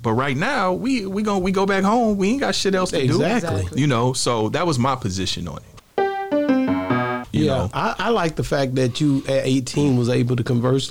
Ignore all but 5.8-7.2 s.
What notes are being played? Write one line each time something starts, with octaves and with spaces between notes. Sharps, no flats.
G4
D4
C4
F#2
B2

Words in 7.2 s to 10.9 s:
You yeah, I, I like the fact that you at 18 was able to converse